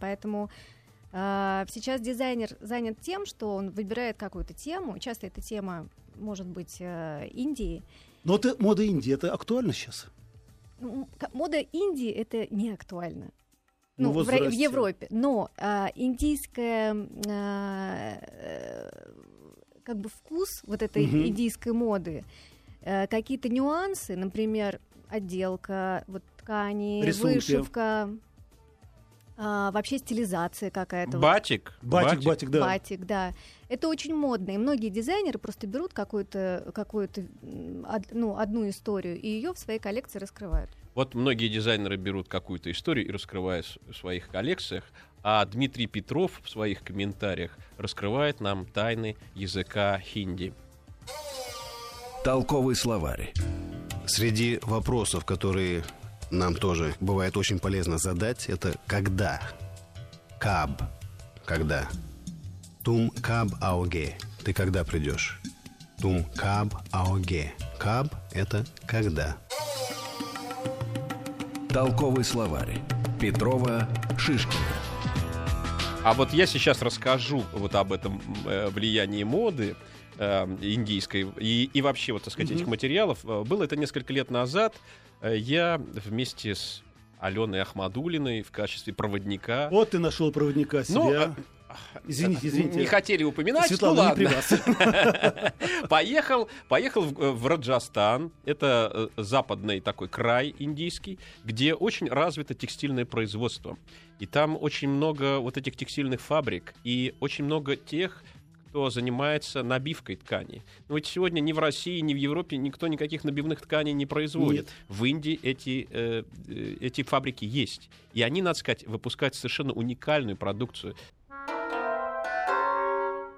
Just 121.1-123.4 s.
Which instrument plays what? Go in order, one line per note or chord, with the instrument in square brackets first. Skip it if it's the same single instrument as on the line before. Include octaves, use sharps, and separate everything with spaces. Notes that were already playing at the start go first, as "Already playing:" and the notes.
[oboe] C#4
[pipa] D4 E4 [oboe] A#4
[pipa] A#3 B3 [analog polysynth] C5 E5 G5
[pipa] A3 [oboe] F#5
[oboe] C#4 [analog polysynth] G4 C#5 A#5 [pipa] A4 C5